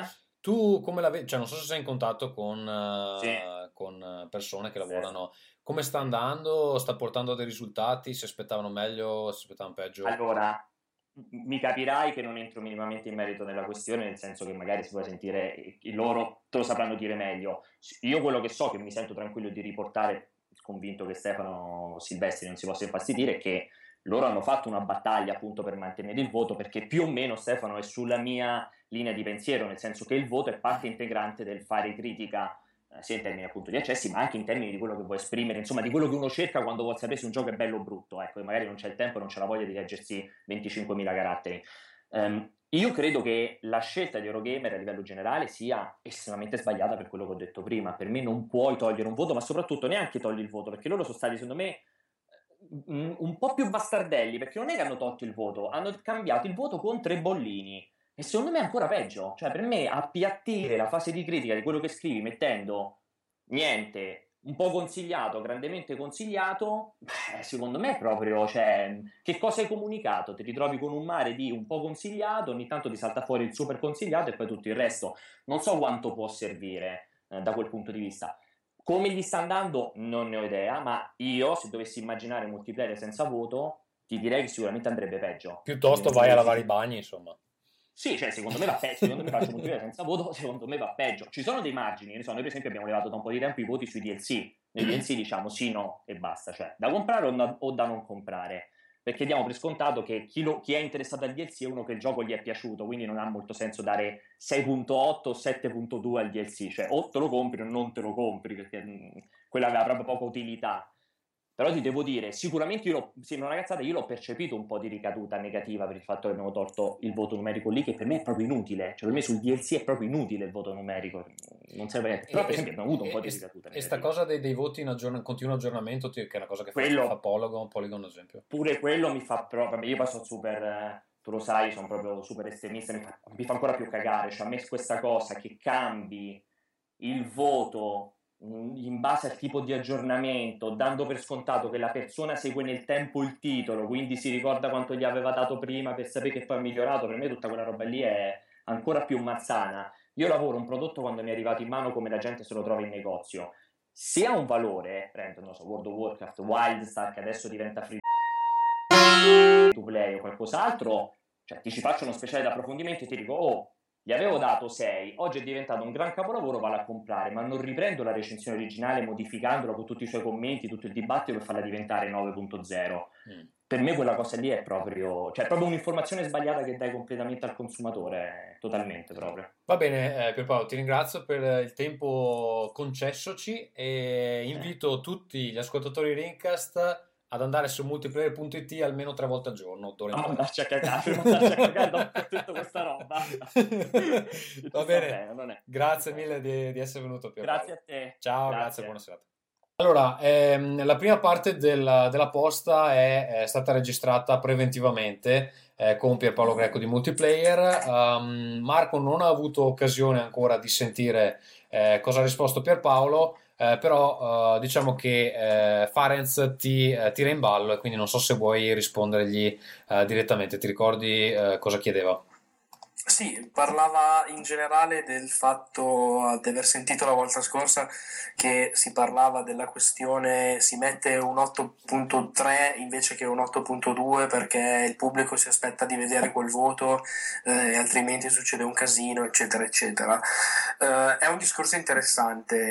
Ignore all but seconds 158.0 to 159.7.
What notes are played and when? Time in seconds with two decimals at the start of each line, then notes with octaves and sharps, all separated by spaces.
158.04 A#5
158.91 F#3 F4 E6
159.23 G4